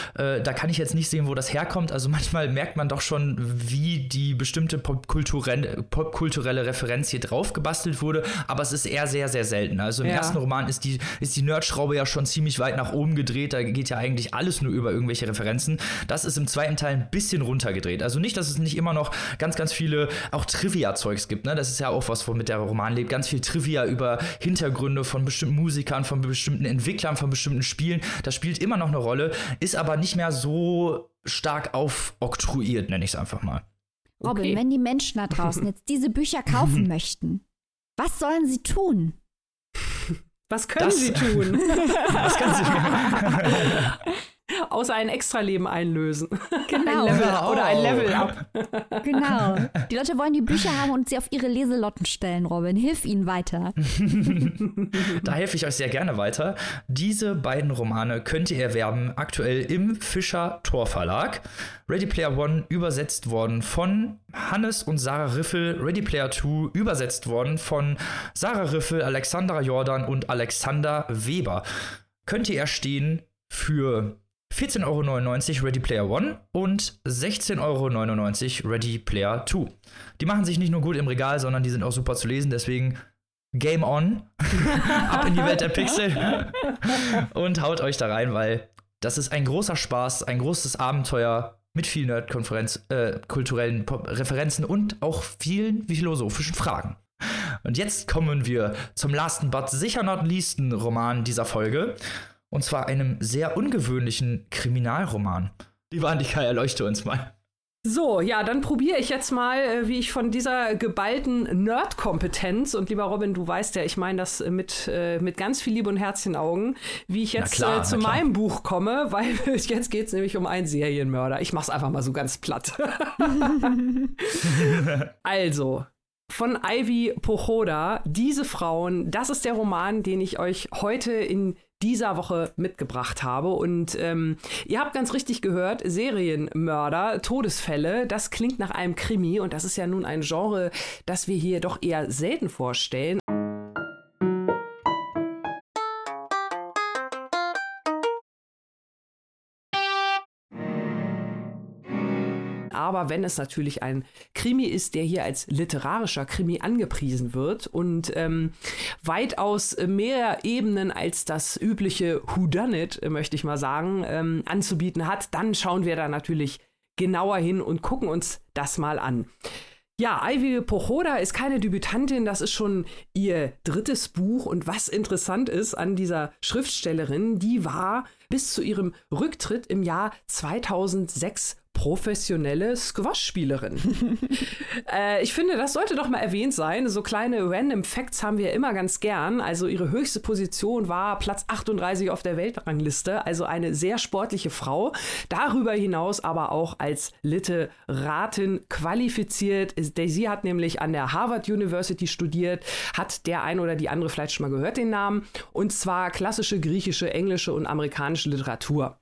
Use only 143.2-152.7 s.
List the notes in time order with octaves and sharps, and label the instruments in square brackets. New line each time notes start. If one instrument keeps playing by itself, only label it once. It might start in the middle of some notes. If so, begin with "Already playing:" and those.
[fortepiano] G#2
F6
F#3
A#4
B5
E4
G#5
[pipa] A4
C#3
G4
F3
G#4
C4
C4
F4
G5
D#4
A#4
[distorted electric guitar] G4
[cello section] A#2 D3 D#3 F#3 G#3 A3
B2 D#3 G3 G#3 C#4 F#4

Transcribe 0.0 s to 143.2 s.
äh, da kann ich jetzt nicht sehen, wo das herkommt. Also manchmal merkt man doch schon, wie die bestimmte popkulturelle, popkulturelle Referenz hier drauf gebastelt wurde, aber es ist eher sehr, sehr selten. Also im ja. ersten Roman ist die, ist die Nerdschraube ja schon ziemlich weit nach oben gedreht, da geht ja eigentlich alles nur über irgendwelche Referenzen. Das ist im zweiten Teil ein bisschen runtergedreht. Also nicht, dass es nicht immer noch ganz, ganz viele auch Trivia-Zeugs gibt, ne? Das ist ja auch was, womit der Roman lebt. Ganz viel Trivia Trivia über Hintergründe von bestimmten Musikern, von bestimmten Entwicklern, von bestimmten Spielen. Das spielt immer noch eine Rolle, ist aber nicht mehr so stark aufoktroyiert, nenne ich es einfach mal. Robin, okay. wenn die Menschen da draußen jetzt diese Bücher kaufen möchten, was sollen sie tun? Was können das, sie tun? was können sie tun? Außer ein Extra-Leben einlösen. Genau. Ein Level, oh. Oder ein Level up. Genau. Die Leute wollen die Bücher haben und sie auf ihre Leselotten stellen, Robin. Hilf ihnen weiter. da helfe ich euch sehr gerne weiter. Diese beiden Romane könnt ihr erwerben, aktuell im Fischer Tor Verlag. Ready Player One übersetzt worden von Hannes und Sarah Riffel. Ready Player Two übersetzt worden von Sarah Riffel, Alexandra Jordan und Alexander Weber. Könnt ihr erstehen für 14,99 Euro Ready Player One und 16,99 Euro Ready Player 2. Die machen sich nicht nur gut im Regal, sondern die sind auch super zu lesen, deswegen Game on, ab in die Welt der Pixel und haut euch da rein, weil das ist ein großer Spaß, ein großes Abenteuer mit vielen Nerd-Konferenz, äh, kulturellen Referenzen und auch vielen philosophischen Fragen. Und jetzt kommen wir zum last but sicher not leasten Roman dieser Folge. Und zwar einem sehr ungewöhnlichen Kriminalroman. Lieber Annika, erleuchte uns mal. So, ja, dann probiere ich jetzt mal, äh, wie ich von dieser geballten Nerd-Kompetenz, und lieber Robin, du weißt ja, ich meine das mit, äh, mit ganz viel Liebe und Herzchenaugen, wie ich jetzt klar, äh, zu meinem Buch komme, weil jetzt geht es nämlich um einen Serienmörder. Ich mach's einfach mal so ganz platt. also, von Ivy Pochoda, Diese Frauen, das ist der Roman, den ich euch heute in dieser Woche mitgebracht habe. Und ähm, ihr habt ganz richtig gehört, Serienmörder, Todesfälle, das klingt nach einem Krimi und das ist ja nun ein Genre, das wir hier doch eher selten vorstellen.